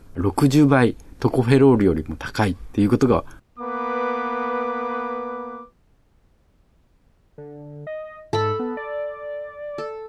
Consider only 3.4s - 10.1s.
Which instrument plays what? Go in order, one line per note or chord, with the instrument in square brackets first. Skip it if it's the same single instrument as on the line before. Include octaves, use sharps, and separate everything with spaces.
[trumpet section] A#3 B3 B4 D6
[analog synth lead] D3
D#5
[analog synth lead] G#2 [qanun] A4 B5
[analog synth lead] B3
D5
[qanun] A4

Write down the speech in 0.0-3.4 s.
60倍トコフェロールよりも高いっていうことが